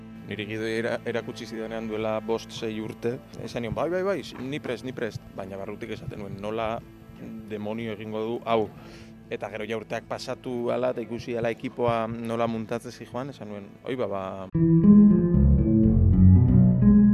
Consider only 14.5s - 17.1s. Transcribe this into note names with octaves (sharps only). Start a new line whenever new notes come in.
E3
G#3
F3
C#2
A2
F1
F#2
B2
B1
G#3